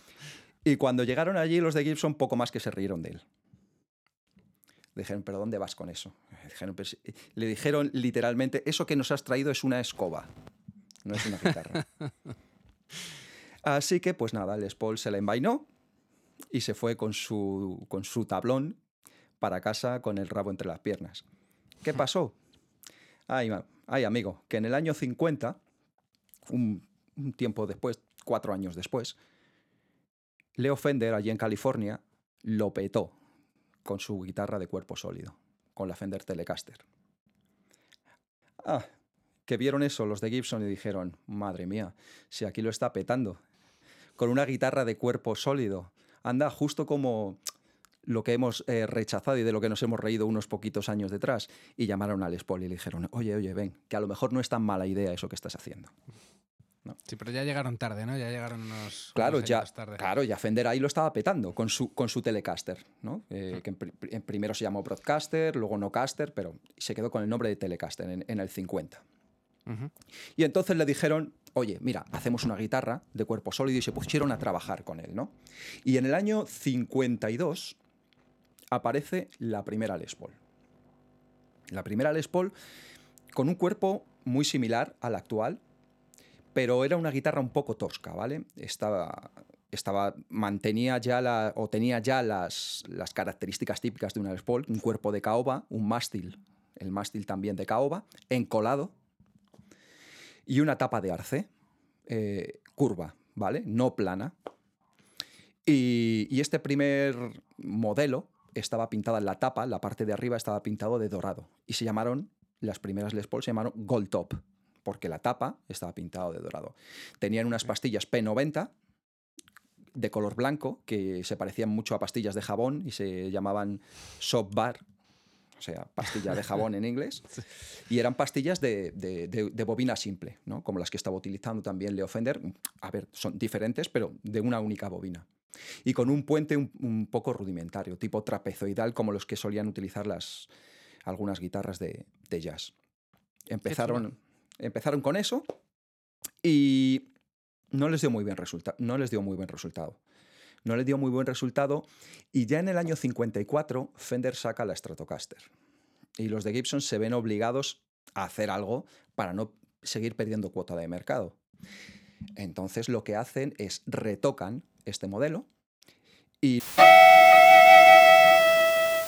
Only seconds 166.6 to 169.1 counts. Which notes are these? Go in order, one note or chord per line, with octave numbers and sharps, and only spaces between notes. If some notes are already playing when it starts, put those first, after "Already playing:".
E5 F#5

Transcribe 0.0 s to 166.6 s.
Y cuando llegaron allí los de Gibson, poco más que se rieron de él. Le dijeron, pero ¿dónde vas con eso? Pues, le dijeron literalmente, eso que nos has traído es una escoba, no es una guitarra. Así que, pues nada, Les Paul se la envainó y se fue con su, con su tablón para casa con el rabo entre las piernas. ¿Qué pasó? Ay, ay amigo, que en el año 50, un, tiempo después, cuatro años después, Leo Fender, allí en California, lo petó con su guitarra de cuerpo sólido, con la Fender Telecaster. Ah, que vieron eso los de Gibson y dijeron, madre mía, si aquí lo está petando, con una guitarra de cuerpo sólido, anda justo como lo que hemos eh, rechazado y de lo que nos hemos reído unos poquitos años detrás. Y llamaron al Spol y le dijeron, oye, oye, ven, que a lo mejor no es tan mala idea eso que estás haciendo. Sí, pero ya llegaron tarde, ¿no? Ya llegaron unos. Claro, ya, tarde. claro, ya Fender ahí lo estaba petando con su, con su Telecaster, ¿no? Eh, que en, primero se llamó Broadcaster, luego Nocaster, pero se quedó con el nombre de Telecaster en, en el 50. Y entonces le dijeron, oye, mira, hacemos una guitarra de cuerpo sólido y se pusieron a trabajar con él, ¿no? Y en el año 52 aparece la primera Les Paul. La primera Les Paul con un cuerpo muy similar al actual, pero era una guitarra un poco tosca, ¿vale? Estaba, estaba mantenía ya la, o tenía ya las, las características típicas de una Les Paul, un cuerpo de caoba, un mástil, el mástil también de caoba, encolado, y una tapa de arce eh, curva, ¿vale? No plana. Y, este primer modelo estaba pintada en la tapa, la parte de arriba estaba pintado de dorado. Y se llamaron, las primeras Les Paul se llamaron Gold Top, porque la tapa estaba pintado de dorado. Tenían unas pastillas P90 de color blanco que se parecían mucho a pastillas de jabón y se llamaban Soap Bar, sea, pastilla de jabón en inglés, y eran pastillas de, bobina simple, ¿no? como las que estaba utilizando también Leo Fender. A ver, son diferentes, pero de una única bobina. Y con un puente un, poco rudimentario, tipo trapezoidal, como los que solían utilizar las, algunas guitarras de, jazz. Empezaron, empezaron con eso y no les dio muy bien. No les dio muy buen resultado. No les dio muy buen resultado y ya en el año 54 Fender saca la Stratocaster. Y los de Gibson se ven obligados a hacer algo para no seguir perdiendo cuota de mercado. Entonces lo que hacen es retocan este modelo y